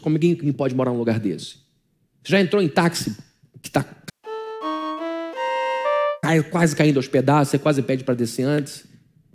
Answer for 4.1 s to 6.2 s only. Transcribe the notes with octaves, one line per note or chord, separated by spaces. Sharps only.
A4
D#4 C#6
E4
C5 A#5
D5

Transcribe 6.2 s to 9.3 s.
quase caindo aos pedaços, você quase pede para descer antes.